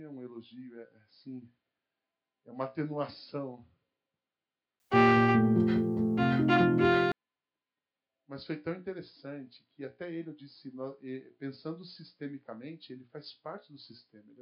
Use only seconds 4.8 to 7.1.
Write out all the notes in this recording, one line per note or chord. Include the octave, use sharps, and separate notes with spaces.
A#2 G4
A#2
A3
F3
A3
A3
C3 F4
D#4
F4
F3
F4 G4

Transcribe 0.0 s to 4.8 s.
é um elogio, é assim, é uma atenuação.